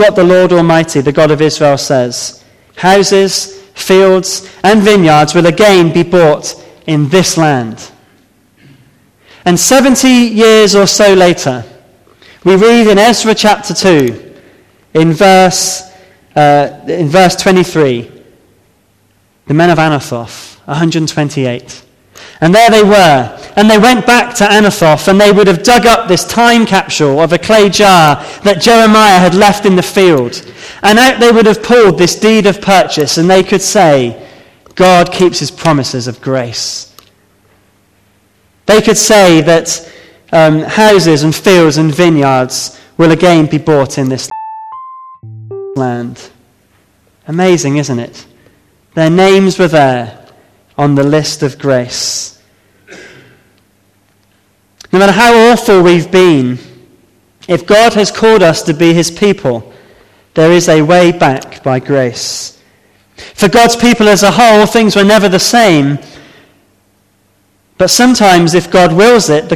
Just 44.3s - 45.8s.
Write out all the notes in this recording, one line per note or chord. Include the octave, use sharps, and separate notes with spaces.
A5
C6
A2
G4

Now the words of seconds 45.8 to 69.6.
land. Amazing, isn't it? Their names were there on the list of grace. No matter how awful we've been, if God has called us to be his people, there is a way back by grace. For God's people as a whole, things were never the same. But sometimes, if God wills it, the